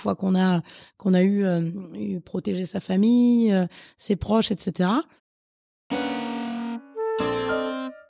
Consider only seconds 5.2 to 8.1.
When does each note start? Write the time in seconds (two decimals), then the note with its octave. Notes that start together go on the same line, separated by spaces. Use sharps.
5.91 A#3 C#4 D4 B4 F#5
6.95 A4
7.20 A#1 C4
7.49 D5 D#5 F6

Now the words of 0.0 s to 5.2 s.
fois qu'on a qu'on a eu, euh, eu protégé sa famille, ses proches, etc.